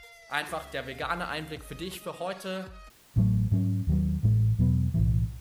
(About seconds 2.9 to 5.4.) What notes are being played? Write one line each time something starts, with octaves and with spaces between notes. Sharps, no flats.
A1 A2 F#3 A3
G#2 F#3 C#4
D#2 D#3 F#3
A1 A2 G#3
E2 B2 F#3 B3
B1 A2 E3